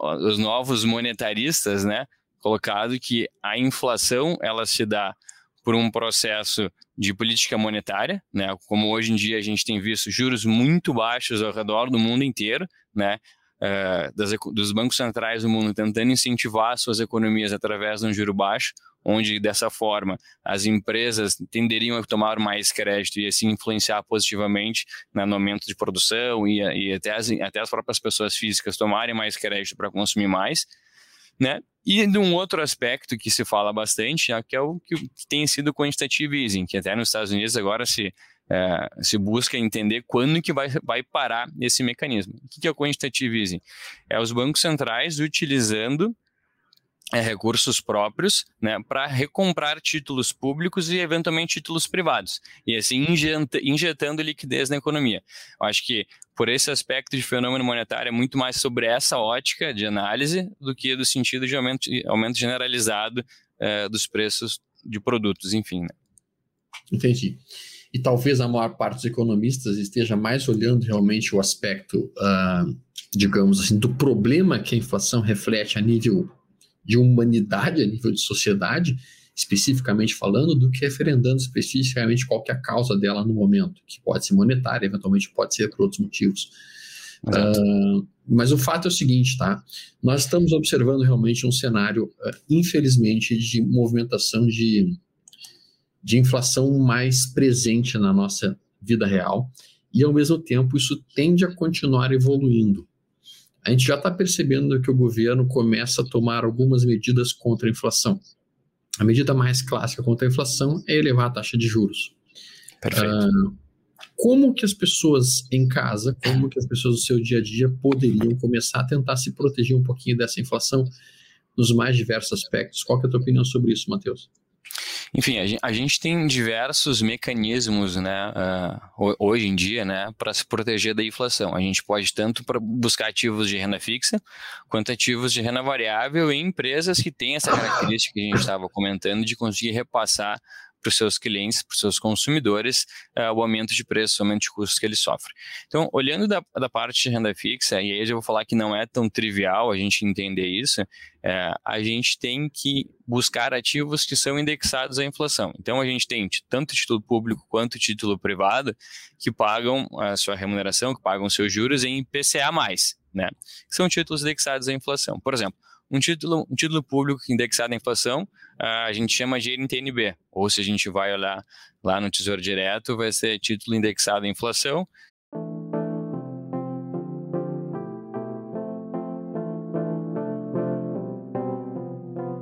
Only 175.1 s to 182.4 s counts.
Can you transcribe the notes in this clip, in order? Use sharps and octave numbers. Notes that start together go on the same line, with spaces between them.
E3 A3 D4
E3 A3 D4
C3 F3 C4
C3 F3 C4
D3 F3 C4 G4
D3 F3 C4 G4
B2 A3 E4 G4
B2 A3 E4 G4
F3 A3 C4
F3 A3 C4
E3 A3 D4 F4
E3 A3 D4 F4
C3 F3 A3 D4
C3 F3 A3 D4
B2 G3 C4
B2 G3 C4
C3 F3 B3 F4
C3 F3 B3 F4